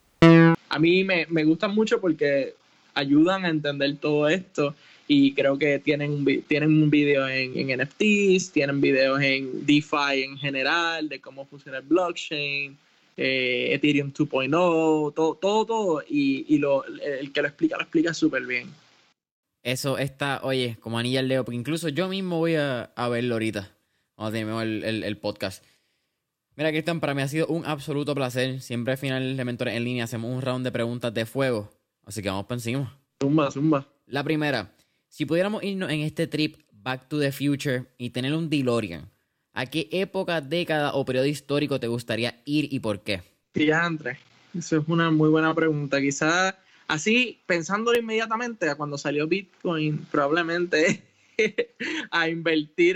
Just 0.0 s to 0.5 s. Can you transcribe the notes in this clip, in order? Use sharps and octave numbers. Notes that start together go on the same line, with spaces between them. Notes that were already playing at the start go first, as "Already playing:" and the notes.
E3